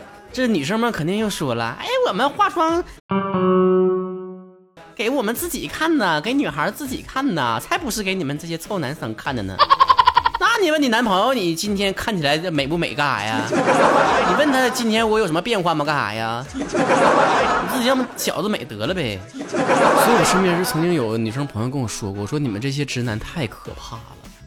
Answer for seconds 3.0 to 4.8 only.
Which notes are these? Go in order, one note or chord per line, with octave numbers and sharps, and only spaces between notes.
G3
F#3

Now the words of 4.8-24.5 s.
给我们自己看呢，给女孩自己看呢，才不是给你们这些臭男生看的呢。那你问你男朋友，你今天看起来美不美？干啥呀？你问他今天我有什么变化吗？干啥呀？你自己要么小子美得了呗。所以我身边是曾经有女生朋友跟我说过，说你们这些直男太可怕了，